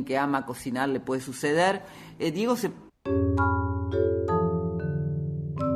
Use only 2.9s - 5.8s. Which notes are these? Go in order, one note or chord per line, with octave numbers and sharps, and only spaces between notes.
F2 G#2 C#4 G4 C#5
G#5 B5 C#6 F6
F4 G4 A4 C#5
E3 F3 A4 A5 D#6
D3
G2 C4 D5 E6